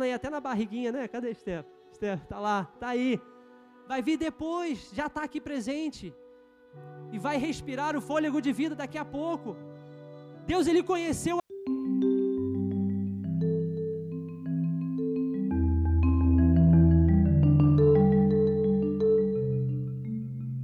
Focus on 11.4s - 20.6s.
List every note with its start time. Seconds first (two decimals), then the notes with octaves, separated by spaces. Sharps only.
11.50 G4
11.67 C4
11.85 G3
12.02 G4
12.19 C4
12.38 G2
12.55 G3
12.72 G3
12.90 G3
13.07 C4
13.24 E3
13.41 A4
13.60 E3
13.77 A4
13.94 E3
14.12 C4
14.29 C4
14.46 E3
14.64 C4
14.82 C4
14.98 A4
15.16 C4
15.34 G3
15.51 E2
15.68 E2
15.85 E2
16.03 C4
16.21 E2
16.38 E3
16.56 E3
16.73 E2
16.91 E3
17.09 G3
17.26 D3
17.43 D4
17.60 D4
17.78 A4
17.95 G3
18.12 G3
18.31 A4
18.47 A4
18.65 G3
18.83 D4
19.01 A4
19.18 G3
19.36 C3
19.52 C3
19.69 D4
19.88 C3
20.05 A3
20.22 C3
20.40 C3